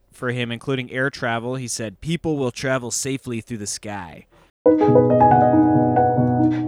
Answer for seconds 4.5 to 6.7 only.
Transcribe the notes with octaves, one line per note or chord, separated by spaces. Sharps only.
D#4 B4
G#4
B2
B4
B3 D#5
G#5
B2 F#5
D#5
D#4
B2
B3 F#5
B2
D#4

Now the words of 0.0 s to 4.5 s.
for him, including air travel. He said, People will travel safely through the sky.